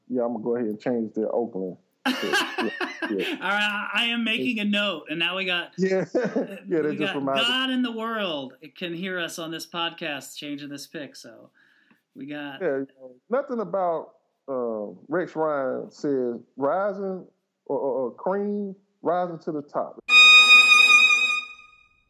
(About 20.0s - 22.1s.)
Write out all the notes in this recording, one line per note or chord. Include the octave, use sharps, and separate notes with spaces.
D#6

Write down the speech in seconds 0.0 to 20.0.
Yeah, I'm gonna go ahead and change the Oakland. yeah, yeah. All right, I am making a note, and now we got yeah, yeah. We got God in the world it can hear us on this podcast changing this pick. So we got yeah. Nothing about uh, Rex Ryan says rising or, or, or cream rising to the top.